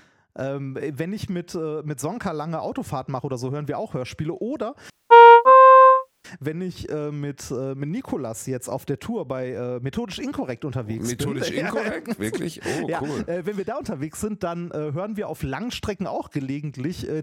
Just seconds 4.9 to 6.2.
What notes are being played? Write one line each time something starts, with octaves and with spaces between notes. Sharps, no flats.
A#4
C5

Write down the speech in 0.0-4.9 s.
Ähm, wenn ich mit, äh, mit Sonka lange Autofahrt mache oder so, hören wir auch Hörspiele. Oder